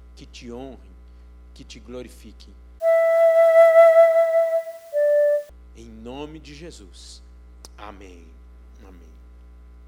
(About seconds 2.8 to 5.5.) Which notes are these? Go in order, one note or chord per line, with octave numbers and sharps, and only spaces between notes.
E5
D5